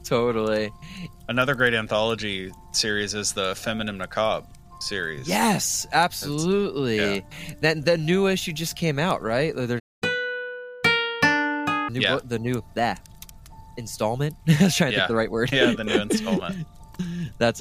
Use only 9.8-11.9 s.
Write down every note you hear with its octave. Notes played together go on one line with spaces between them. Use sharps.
B4
A#4
D4
G#4